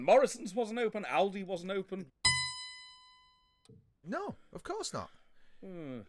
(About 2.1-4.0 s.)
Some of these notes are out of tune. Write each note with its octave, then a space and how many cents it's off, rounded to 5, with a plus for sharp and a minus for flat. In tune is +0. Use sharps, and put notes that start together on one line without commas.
B5 +30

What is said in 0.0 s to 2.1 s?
Morrison's wasn't open. Aldi wasn't open.